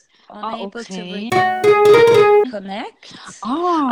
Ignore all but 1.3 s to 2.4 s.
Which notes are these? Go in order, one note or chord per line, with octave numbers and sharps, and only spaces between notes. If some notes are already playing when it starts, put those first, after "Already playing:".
F#4
G#4
G#4
A#4
A#4
G#4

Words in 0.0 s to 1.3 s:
Unable to okay.